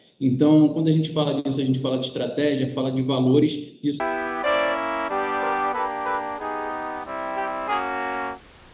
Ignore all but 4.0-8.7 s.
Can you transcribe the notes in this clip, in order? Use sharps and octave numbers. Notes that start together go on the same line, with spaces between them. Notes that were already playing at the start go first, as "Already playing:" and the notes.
Already playing: B3 E4 G4
A#3 C#4 E4 C5 D5
G3 B3 D4 G4
A#4 C5
A#3 D4 G4 A4 B4
A4 B4
B3 D#4 G4 G#4
G3 C4 E4
G4
A#3 C#4 F#4 G#4